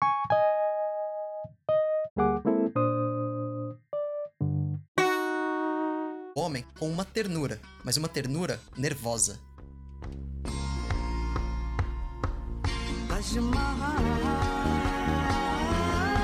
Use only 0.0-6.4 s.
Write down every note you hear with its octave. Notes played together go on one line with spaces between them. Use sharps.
G#5 C#6
D#5 G#5
D#5
D2 G3 A#3 G#4 F#5 D6
G#3 A#3 C4 E4 A4
A#2 D4 C5 D#6
D5
G2 D3
D#4 F#4